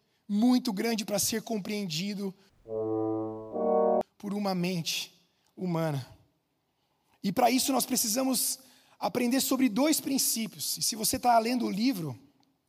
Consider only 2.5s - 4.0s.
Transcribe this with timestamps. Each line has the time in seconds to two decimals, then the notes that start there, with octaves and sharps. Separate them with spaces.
2.68 A2
3.52 G3 A#3 D#4 F#4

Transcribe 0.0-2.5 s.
Muito grande para ser compreendido